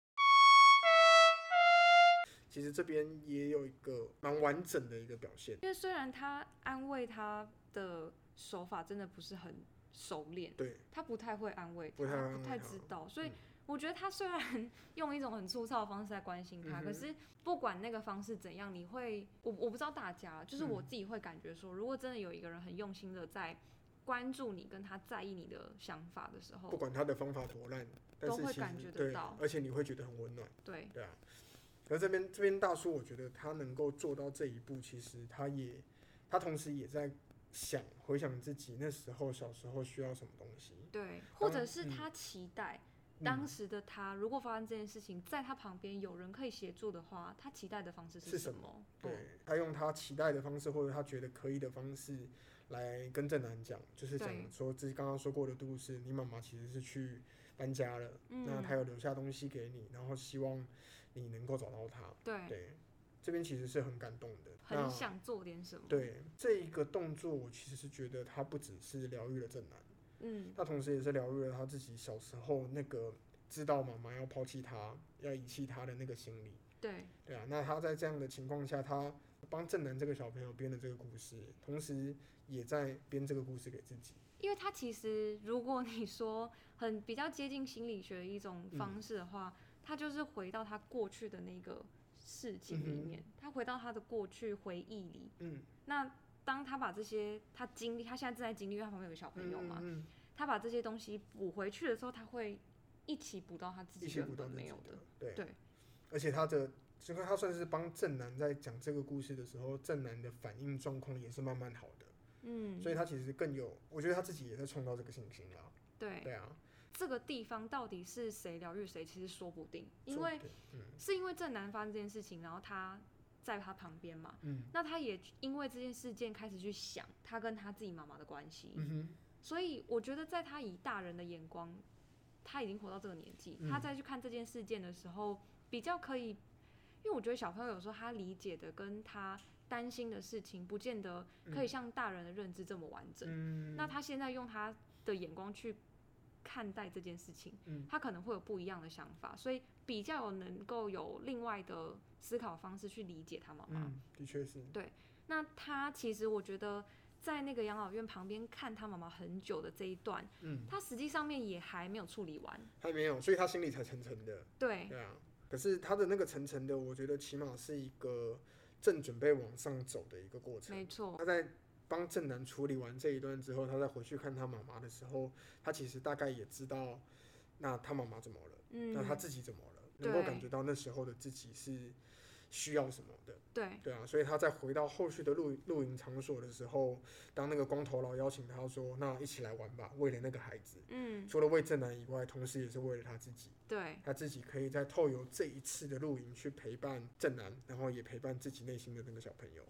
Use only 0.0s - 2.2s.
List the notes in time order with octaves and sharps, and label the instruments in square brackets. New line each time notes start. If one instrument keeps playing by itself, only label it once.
[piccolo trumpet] C#6
E5
F5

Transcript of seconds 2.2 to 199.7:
其实这边也有一个蛮完整的一个表现。因为虽然他安慰他的手法真的不是很熟练，对，他不太会安慰他，不太知道，所以嗯我觉得他虽然 用一种很粗糙的方式在关心他，嗯可是不管那个方式怎样，你会，我我不知道大家，就是嗯我自己会感觉说，如果真的有一个人很用心的在关注你，跟他在意你的想法的时候不，管他的方法多烂，都会感觉得对到而且你会觉得很温暖，对对啊。而这边这边大叔，我觉得他能够做到这一步，其实他也他同时也在想回想自己那时候小时候需要什么东西。对，或者是他期待。嗯当时的他，如果发生这件事情，在他旁边有人可以协助的话，他期待的方式什是什么？对嗯他用他期待的方式，或者他觉得可以的方式来跟正南讲，就是讲说自己刚刚说过的故事，你妈妈其实是去搬家了，嗯那他有留下东西给你，然后希望你能够找到他。对，对，这边其实是很感动的。很想做点什么。对这一个动作，我其实是觉得他不只是疗愈了正南，嗯，他同时也是疗愈了他自己小时候那个知道妈妈要抛弃他、要遗弃他的那个心理。对，对啊，那他在这样的情况下，他帮正南这个小朋友编了这个故事，同时也在编这个故事给自己。因为他其实，如果你说很比较接近心理学的一种方式的话，他就是回到他过去的那个事情里面，他回到他的过去回忆里。嗯，那当他把这些他经历，他现在正在经历，因为他旁边有个小朋友嘛，嗯，嗯他把这些东西补回去的时候，他会一起补到他自己没有的。，对。对，而且他的，这个他算是帮正南在讲这个故事的时候，正南的反应状况也是慢慢好的，嗯，所以他其实更有，我觉得他自己也在创造这个信心啦。对，对啊，这个地方到底是谁疗愈谁，其实说不定，因为嗯。是因为正南发生这件事情，然后他在他旁边嘛，嗯。那他也因为这件事件开始去想他跟他自己妈妈的关系，嗯，所以我觉得在他以大人的眼光，他已经活到这个年纪，嗯。他再去看这件事件的时候，比较可以，因为我觉得小朋友有时候他理解的跟他担心的事情，不见得可以像大人的认知这么完整。嗯，那他现在用他的眼光去看待这件事情，嗯。他可能会有不一样的想法，所以比较有能够有另外的思考方式去理解他妈妈。嗯，的确是，对那他其实我觉得在那个养老院旁边看他妈妈很久的这一段，嗯，他实际上面也还没有处理完。还没有，所以他心里才沉沉的。对，对啊，可是他的那个沉沉的，我觉得起码是一个正准备往上走的一个过程。没错，他在帮正南处理完这一段之后，他再回去看他妈妈的时候，他其实大概也知道，那他妈妈怎么了，嗯。那，他自己怎么了，能够感觉到那时候的自己是需要什么的。对，对啊，所以他在回到后续的露露营场所的时候，当那个光头佬邀请他说：“那一起来玩吧，为了那个孩子。”嗯，除了为正南以外，同时也是为了他自己。对，他自己可以在透由这一次的露营去陪伴正南，然后也陪伴自己内心的那个小朋友。